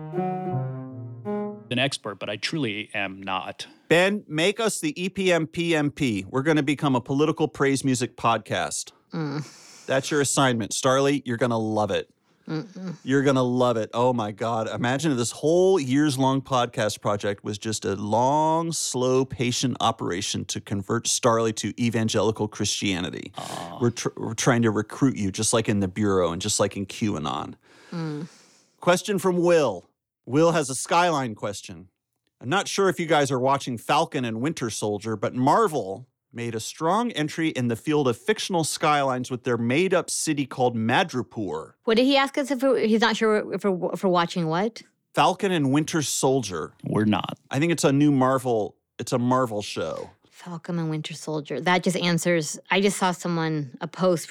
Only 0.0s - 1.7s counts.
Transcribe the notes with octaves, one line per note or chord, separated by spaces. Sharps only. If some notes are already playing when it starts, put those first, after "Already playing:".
Already playing: D#3
F#3
C3
A#2
A#2 G#3